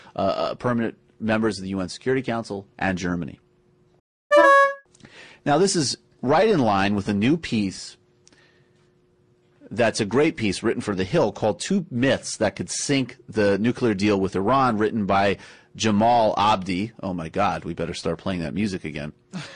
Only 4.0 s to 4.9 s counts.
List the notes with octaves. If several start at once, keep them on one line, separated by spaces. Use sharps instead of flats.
D5
E4
C#5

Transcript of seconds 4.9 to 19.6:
Now, this is right in line with a new piece that's a great piece written for The Hill called Two Myths That Could Sink the Nuclear Deal with Iran, written by Jamal Abdi. Oh my God, we better start playing that music again.